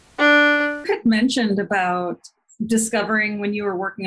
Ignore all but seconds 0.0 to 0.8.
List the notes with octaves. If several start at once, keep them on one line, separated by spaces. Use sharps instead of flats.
D4